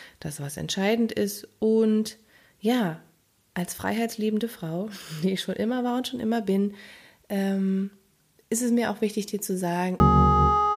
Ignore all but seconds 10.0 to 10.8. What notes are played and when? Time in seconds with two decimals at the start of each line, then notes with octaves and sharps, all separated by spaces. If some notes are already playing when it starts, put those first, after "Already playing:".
Already playing: D2 C#3 F#3 A#3 G#4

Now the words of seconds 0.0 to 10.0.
das, was entscheidend ist. Und ja, als freiheitsliebende Frau, die ich schon immer war und schon immer bin, ähm, ist es mir auch wichtig, dir zu sagen,